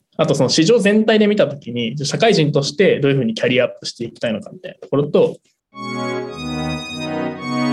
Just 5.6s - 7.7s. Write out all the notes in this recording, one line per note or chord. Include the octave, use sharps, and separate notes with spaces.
B2 G#3 C#4 C#6
D#2 D#3 B3 D#6
F#2 D#3 B3 D#4
C#3 B3 D#4 C#6